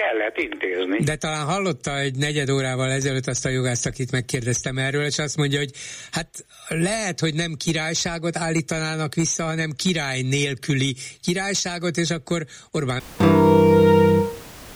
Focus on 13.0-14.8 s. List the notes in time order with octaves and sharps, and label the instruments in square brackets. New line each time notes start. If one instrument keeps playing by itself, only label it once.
[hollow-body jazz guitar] G2 E3 [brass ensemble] A#4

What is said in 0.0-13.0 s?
el lehet intézni. De talán hallotta egy negyed órával ezelőtt azt a jogászt, akit megkérdeztem erről, és azt mondja, hogy hát lehet, hogy nem királyságot állítanának vissza, hanem király nélküli királyságot, és akkor Orbán